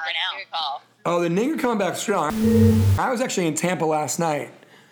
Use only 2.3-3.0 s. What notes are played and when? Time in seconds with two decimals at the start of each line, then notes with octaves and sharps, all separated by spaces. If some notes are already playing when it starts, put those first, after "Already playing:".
Already playing: A3
2.44 G2 A#4
2.66 G2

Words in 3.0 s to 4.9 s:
I was actually in Tampa last night,